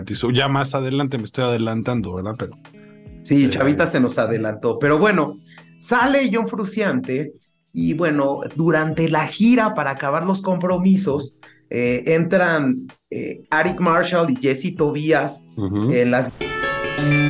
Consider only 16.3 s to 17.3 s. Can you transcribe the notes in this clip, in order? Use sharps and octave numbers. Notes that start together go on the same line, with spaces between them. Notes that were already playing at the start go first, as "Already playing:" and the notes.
A4
C#5
A4
D3
D6